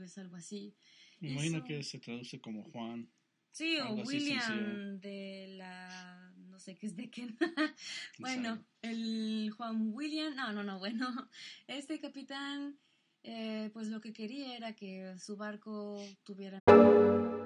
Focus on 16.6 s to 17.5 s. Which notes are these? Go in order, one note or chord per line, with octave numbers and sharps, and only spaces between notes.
G2 A#3 G#4 B4 D5 E6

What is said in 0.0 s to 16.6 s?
es algo así. Me imagino que se traduce como Juan. Sí, o William de la, no sé qué es de qué. bueno, el Juan William, no, no, no, bueno, este capitán eh, pues lo que quería era que su barco tuviera